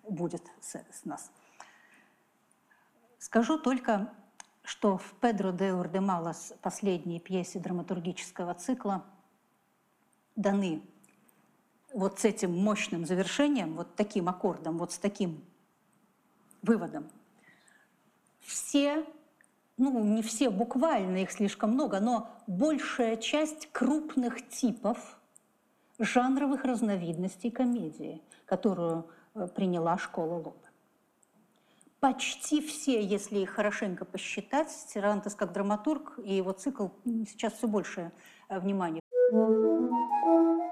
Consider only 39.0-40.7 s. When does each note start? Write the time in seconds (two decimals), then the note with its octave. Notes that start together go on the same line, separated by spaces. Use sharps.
39.13 B4
39.30 A3
39.49 A4
39.62 E4
39.77 B3
39.91 A#5
40.10 G#5
40.25 E4
40.38 E4
40.58 F5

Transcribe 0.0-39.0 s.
будет с, с нас. Скажу только что в «Педро де Урдемалас» последней пьесе драматургического цикла даны вот с этим мощным завершением, вот таким аккордом, вот с таким выводом. Все, ну не все буквально, их слишком много, но большая часть крупных типов жанровых разновидностей комедии, которую э, приняла школа Лоб почти все, если их хорошенько посчитать, Тирантес как драматург и его цикл сейчас все больше э, внимания